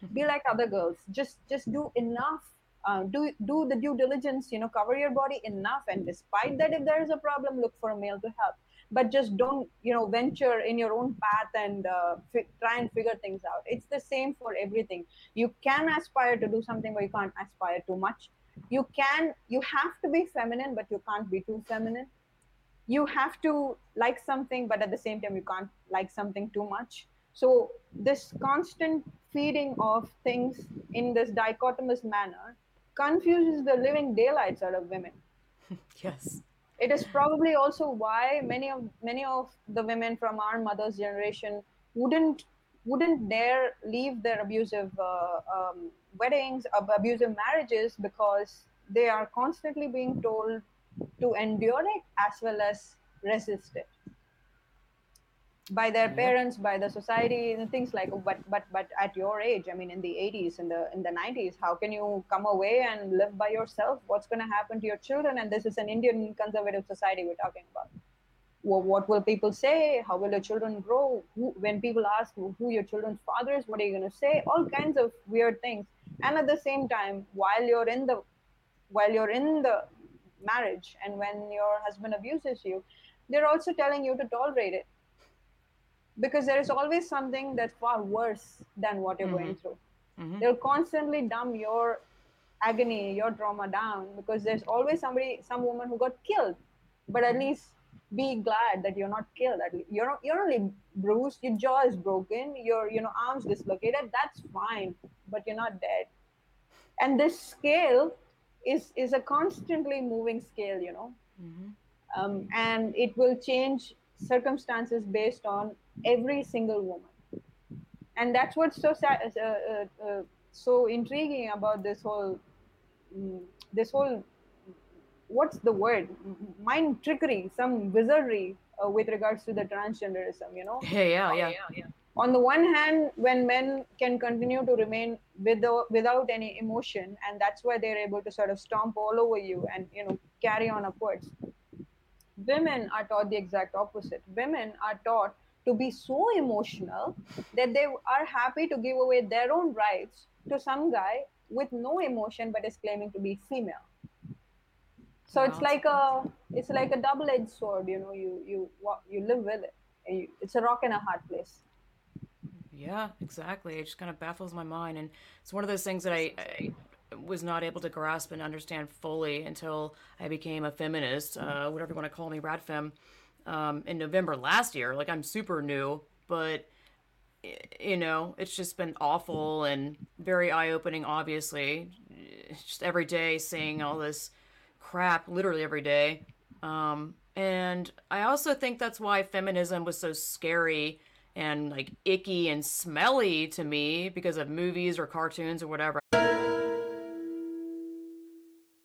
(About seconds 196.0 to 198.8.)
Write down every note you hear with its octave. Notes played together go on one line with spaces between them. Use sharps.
E4 A#4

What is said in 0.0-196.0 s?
Be like other girls. Just just do enough uh, do do the due diligence you know cover your body enough and despite that if there is a problem look for a male to help but just don't you know venture in your own path and uh, fi- try and figure things out it's the same for everything you can aspire to do something but you can't aspire too much you can you have to be feminine but you can't be too feminine. You have to like something but at the same time you can't like something too much. So this constant feeding of things in this dichotomous manner confuses the living daylights out of women. Yes. It is probably also why many of many of the women from our mother's generation wouldn't wouldn't dare leave their abusive uh, um, weddings abusive marriages because they are constantly being told to endure it as well as resist it. By their parents by the society and things like but but but at your age i mean in the 80s in the in the 90s how can you come away and live by yourself? What's going to happen to your children? And this is an indian conservative society we're talking about well, what will people say how will your children grow who, when people ask who your children's father is what are you going to say all kinds of weird things and at the same time while you're in the while you're in the marriage and when your husband abuses you they're also telling you to tolerate it because there is always something that's far worse than what you're mm-hmm. going through. Mm-hmm. They'll constantly dumb your agony, your trauma down because there's always somebody, some woman who got killed. But at least be glad that you're not killed. At least you're not, you're only bruised, your jaw is broken, your you know arms dislocated. That's fine, but you're not dead. And this scale is is a constantly moving scale, you know, mm-hmm. um, and it will change circumstances based on every single woman and that's what's so sad, uh, uh, uh, so intriguing about this whole um, this whole what's the word? Mind trickery some wizardry uh, with regards to the transgenderism you know? Yeah yeah yeah, yeah, yeah. on the one hand when men can continue to remain without without any emotion and that's why they're able to sort of stomp all over you and you know carry on upwards. Women are taught the exact opposite. Women are taught to be so emotional that they are happy to give away their own rights to some guy with no emotion but is claiming to be female so wow. it's like a it's like a double-edged sword you know you you you live with it you, it's a rock and a hard place yeah exactly it just kind of baffles my mind and it's one of those things that I, I was not able to grasp and understand fully until I became a feminist, uh, whatever you want to call me, radfem um, in November last year. Like I'm super new, but you know, it's just been awful and very eye opening. Obviously, just every day seeing all this crap, literally every day. Um, and I also think that's why feminism was so scary and like icky and smelly to me because of movies or cartoons or whatever.